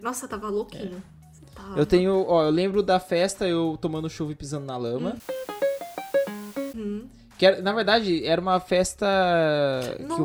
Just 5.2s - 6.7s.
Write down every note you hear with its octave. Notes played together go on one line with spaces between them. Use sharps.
C5
G#4
C#5
F5
G5
C#5
G#3
C#4